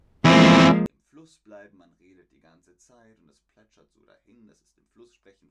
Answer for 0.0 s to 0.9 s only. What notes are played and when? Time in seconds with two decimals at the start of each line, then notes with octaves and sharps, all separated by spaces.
0.25 E2 E3 F3 G#3 A#3 C4